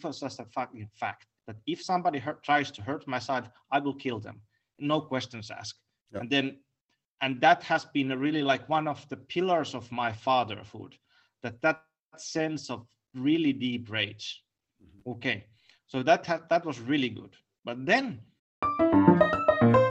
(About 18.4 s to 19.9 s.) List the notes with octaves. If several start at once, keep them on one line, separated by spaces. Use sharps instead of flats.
D6
E4
G2
F3
D#5
E6
D#5
A#2
C5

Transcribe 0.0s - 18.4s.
was just a fucking fact that if somebody hurt, tries to hurt my side i will kill them. No questions asked. Yeah. and then and that has been really like one of the pillars of my fatherhood that that sense of really deep rage. Mm-hmm. okay. So that ha- that was really good. But then